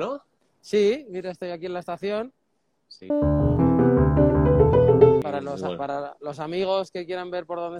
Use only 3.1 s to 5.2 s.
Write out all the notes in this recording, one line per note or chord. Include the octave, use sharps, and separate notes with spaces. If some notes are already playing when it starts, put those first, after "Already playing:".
Already playing: D4
D2
E1
E3 C4
C3 B3
D2
C3 D4
D2 D4
B4
E1
A4
E1 B4
C3 A4
A4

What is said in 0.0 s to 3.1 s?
¿no? Sí, mira, estoy aquí en la estación. Sí,